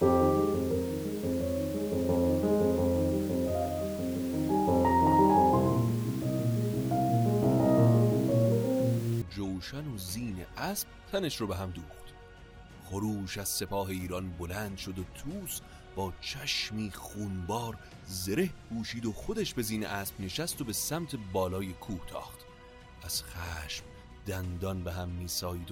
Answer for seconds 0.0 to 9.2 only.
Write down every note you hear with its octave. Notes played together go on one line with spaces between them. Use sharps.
F2 G4
D#3
G#3
F2
F2 A#4
D#3
G#3
F2
F2 C#5
D#3
G#3
F2
F2
D#3
G#3
F2
F2
D#3
G3
F2
F2 D#5
F5
D#3 D#5
G3
F2
F2
D#3
G3 G#5
F2
F2 A#5
D#3
A#5
G3
G#5
F2
C2 C6
A#2
G#3
C2
C2 D#5
A#2
G#3
C2
C2 F5
A#2
G#3
C2
C2 D#5
A#2
G#3
C2
A#2 C#5
G3
A#4
C4
A#2
A#2 F4